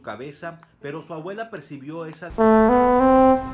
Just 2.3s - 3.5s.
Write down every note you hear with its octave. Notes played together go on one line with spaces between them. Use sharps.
A3
B3
C4